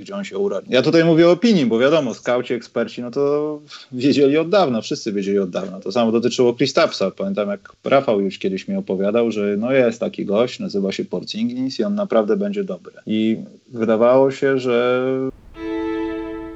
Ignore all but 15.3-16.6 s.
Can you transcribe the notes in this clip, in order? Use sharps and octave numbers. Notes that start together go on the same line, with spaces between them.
E4 A4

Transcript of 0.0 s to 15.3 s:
gdzie on się urodził. Ja tutaj mówię o opinii, bo wiadomo, skauci, eksperci, no to wiedzieli od dawna, wszyscy wiedzieli od dawna. To samo dotyczyło Kristapsa. Pamiętam, jak Rafał już kiedyś mi opowiadał, że no jest taki gość, nazywa się Porzingis i on naprawdę będzie dobry. I wydawało się, że,